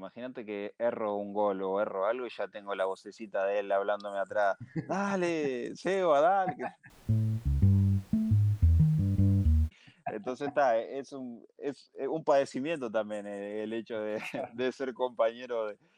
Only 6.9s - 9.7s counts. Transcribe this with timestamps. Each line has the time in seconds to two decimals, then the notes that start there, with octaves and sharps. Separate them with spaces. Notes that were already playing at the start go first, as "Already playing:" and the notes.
7.09 A2
7.45 C#2
7.62 G2
8.13 A3
8.31 G#2
8.62 E2
8.80 D#3
8.98 G2
9.18 G2
9.45 D#2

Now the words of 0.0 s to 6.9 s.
Imagínate que erro un gol o erro algo y ya tengo la vocecita de él hablándome atrás. Dale, Seba, dale.